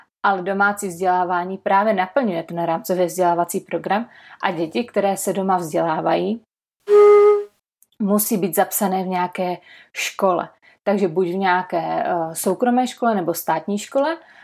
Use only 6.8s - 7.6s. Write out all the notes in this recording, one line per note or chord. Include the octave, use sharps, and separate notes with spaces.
G#4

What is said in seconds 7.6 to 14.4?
musí být zapsané v nějaké škole. Takže buď v nějaké uh, soukromé škole nebo státní škole,